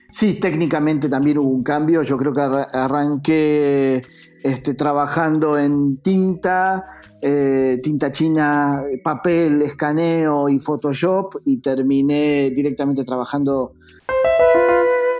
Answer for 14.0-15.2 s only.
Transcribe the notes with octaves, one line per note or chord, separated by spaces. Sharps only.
C5
E5
B4 E5
F4
F4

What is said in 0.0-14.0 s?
sí, técnicamente también hubo un cambio. Yo creo que arra- arranqué este, trabajando en tinta, eh, tinta china, papel, escaneo y Photoshop y terminé directamente trabajando,